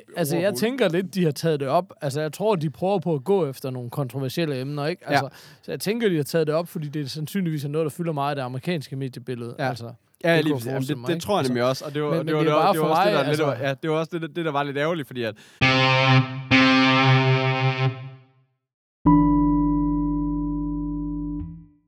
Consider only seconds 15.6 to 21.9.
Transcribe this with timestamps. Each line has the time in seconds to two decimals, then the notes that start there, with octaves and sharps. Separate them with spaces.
15.62 C3
16.51 C3
19.05 G1 E3 D4 B5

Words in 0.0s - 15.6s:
Altså, jeg tænker lidt, de har taget det op. Altså, jeg tror, de prøver på at gå efter nogle kontroversielle emner, ikke? Altså, Så jeg tænker, de har taget det op, fordi det er sandsynligvis er noget, der fylder meget af det amerikanske mediebillede. Ja. Altså, Ja, Det lige præcis. Jamen, det, det tror jeg Altså, nemlig også. Og det var, men- det var, det det var, bare det var også det, der, lidt, altså- ja, det var også det, det, der var lidt ærgerligt, fordi at